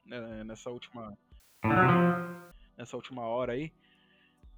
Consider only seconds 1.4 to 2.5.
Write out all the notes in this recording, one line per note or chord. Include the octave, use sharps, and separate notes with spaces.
A2
D3
F#3
C3
F3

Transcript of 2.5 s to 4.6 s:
nessa última hora aí